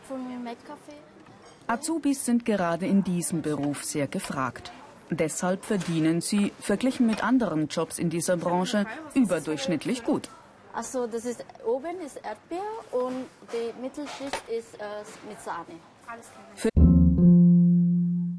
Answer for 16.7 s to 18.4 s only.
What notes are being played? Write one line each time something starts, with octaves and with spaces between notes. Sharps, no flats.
D#2 F3 F#3 C4
F3